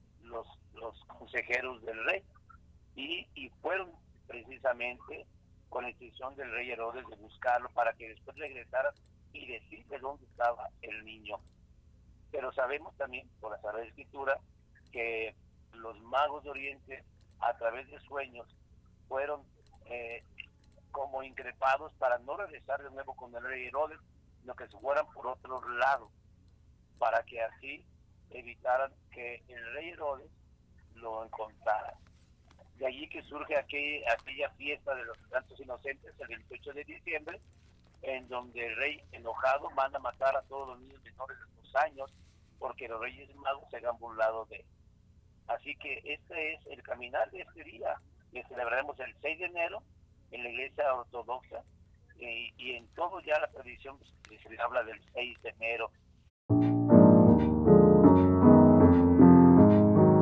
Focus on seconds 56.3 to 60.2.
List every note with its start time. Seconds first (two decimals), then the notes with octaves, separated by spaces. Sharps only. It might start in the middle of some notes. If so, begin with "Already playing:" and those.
56.49 A#1
56.88 G#2 F3 A#3 D4
57.26 D#2
57.65 D3 F3 G#3
58.03 F#2
58.42 D#3 G#3 B3
58.80 F2
59.19 C3 F3
59.57 G#2
59.95 D#3 F#3